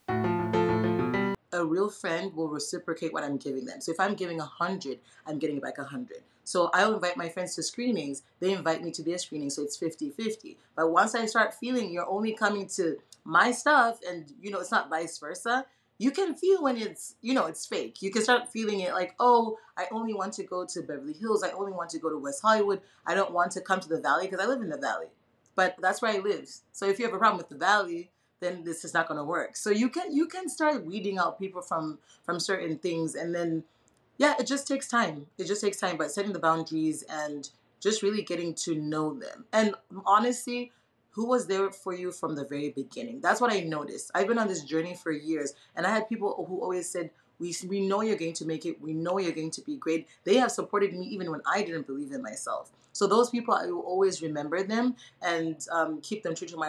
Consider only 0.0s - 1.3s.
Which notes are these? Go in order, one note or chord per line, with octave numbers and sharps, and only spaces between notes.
A2 F#4
F3
A2
F3 A4
A2
F3
B2
G3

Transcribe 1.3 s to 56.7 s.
a real friend will reciprocate what I'm giving them. So if I'm giving a hundred, I'm getting back a hundred. So I'll invite my friends to screenings, they invite me to their screenings, so it's 50-50. But once I start feeling you're only coming to my stuff and you know it's not vice versa, you can feel when it's you know it's fake. You can start feeling it like, oh, I only want to go to Beverly Hills, I only want to go to West Hollywood, I don't want to come to the valley because I live in the valley. but that's where I live. So if you have a problem with the valley, then this is not going to work. So you can you can start weeding out people from from certain things, and then yeah, it just takes time. It just takes time, but setting the boundaries and just really getting to know them. And honestly, who was there for you from the very beginning? That's what I noticed. I've been on this journey for years, and I had people who always said, we, we know you're going to make it. We know you're going to be great. They have supported me even when I didn't believe in myself. So those people, I will always remember them and um, keep them true to my